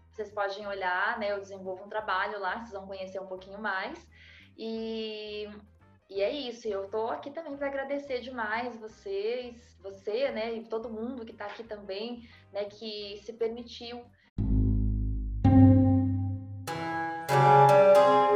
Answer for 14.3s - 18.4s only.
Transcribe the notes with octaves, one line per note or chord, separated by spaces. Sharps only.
G#1
G2 C4
E3
C#3 F#3 G3 D4
G3
C4 G#4